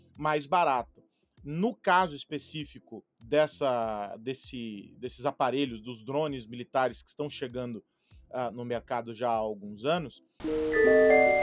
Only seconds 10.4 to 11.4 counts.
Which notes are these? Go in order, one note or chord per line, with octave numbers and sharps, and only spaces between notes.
D#4 A#4
A4 D#6 A6 B6
C4 G4 D#5
D5 F#5 C7
F#4